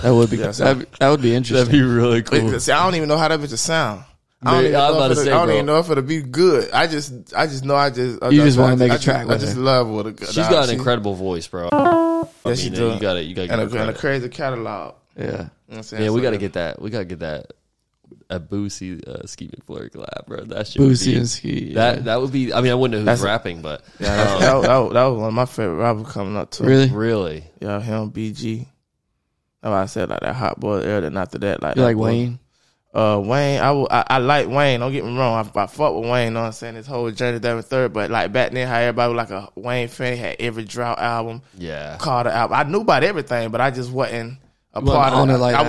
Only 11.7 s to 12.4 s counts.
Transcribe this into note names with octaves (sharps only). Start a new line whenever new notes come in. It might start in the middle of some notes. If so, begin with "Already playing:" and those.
D4
C#4
F4
E4